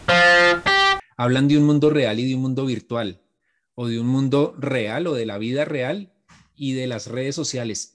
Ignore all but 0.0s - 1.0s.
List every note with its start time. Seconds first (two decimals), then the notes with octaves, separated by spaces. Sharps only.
0.09 F3
0.68 G4